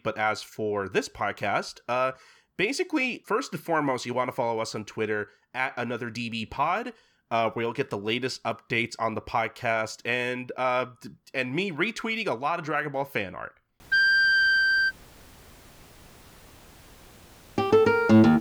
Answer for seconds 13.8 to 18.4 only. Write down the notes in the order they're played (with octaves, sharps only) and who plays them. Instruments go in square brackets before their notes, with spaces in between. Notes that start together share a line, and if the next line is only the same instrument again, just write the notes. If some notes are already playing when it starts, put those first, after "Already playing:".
[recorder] G6
[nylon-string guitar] G4
A4
A#4
A2
D#2